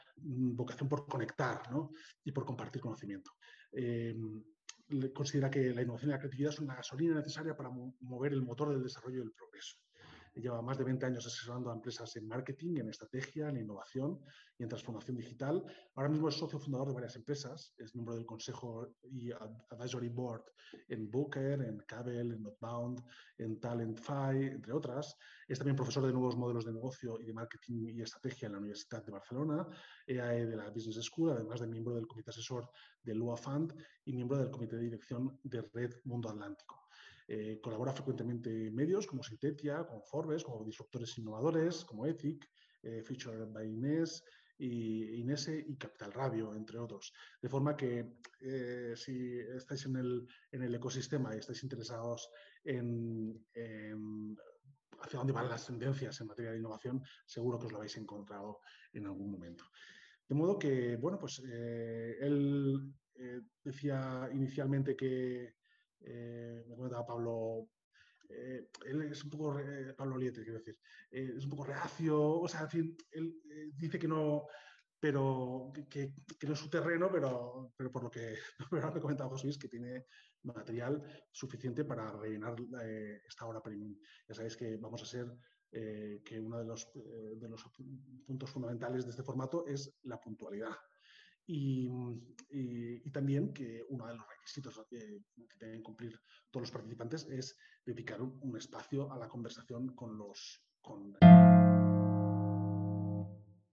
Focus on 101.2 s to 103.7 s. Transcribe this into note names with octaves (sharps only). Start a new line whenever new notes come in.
G#2 F3 E5 F5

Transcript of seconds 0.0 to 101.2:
mm, vocación por conectar y por compartir conocimiento. Eh, considera que la innovación y la creatividad son una gasolina necesaria para mover el motor del desarrollo y el progreso. Lleva más de 20 años asesorando a empresas en marketing, en estrategia, en innovación y en transformación digital. Ahora mismo es socio fundador de varias empresas, es miembro del consejo y advisory board en Booker, en Cable, en Notbound, en Talentify, entre otras. Es también profesor de nuevos modelos de negocio y de marketing y estrategia en la Universidad de Barcelona, EAE e de la Business School, además de miembro del comité asesor de Lua Fund y miembro del comité de dirección de Red Mundo Atlántico. Eh, colabora frecuentemente en medios como Sintetia, como Forbes, como disruptores innovadores, como Ethic, eh, Featured by Inés, y Inese y Capital Radio, entre otros. De forma que eh, si estáis en el, en el, ecosistema y estáis interesados en, hacia dónde van las tendencias en materia de innovación, seguro que os lo habéis encontrado en algún momento. De modo que, bueno, pues él decía inicialmente que, eh, me comentaba Pablo, eh, él es un poco, Pablo Liete, quiero decir, eh, es un poco reacio, o sea, en él dice que no, pero que, no es su terreno, pero, pero por lo que me comentaba José Luis, que tiene material suficiente para rellenar esta hora premium. Ya sabéis que vamos a ser que uno de los, de los puntos fundamentales de este formato es la puntualidad. Y, también que uno de los requisitos que, deben cumplir todos los participantes es dedicar un, espacio a la conversación con los, con,